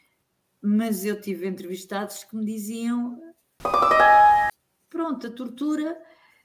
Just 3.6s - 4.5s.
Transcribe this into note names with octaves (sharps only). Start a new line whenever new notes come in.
D#6
D6
E6
D#5
G#5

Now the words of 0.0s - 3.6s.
Mas eu tive entrevistados que me diziam: